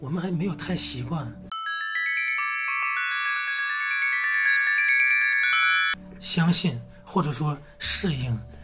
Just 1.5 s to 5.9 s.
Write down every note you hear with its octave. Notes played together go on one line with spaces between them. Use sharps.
E6
G#6
A6
B6
C#7
D7
C#7
D6
C#6
D6
F#6
G#6
G#6
F#6
G#6
G#6
A6
C#7
D7
C#7
B6
A6
A6
G#6
G#6
A6
D7
C#7
D7
D7
G#6
G#6
F#6
E6
F#6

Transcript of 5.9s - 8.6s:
相信或者说适应，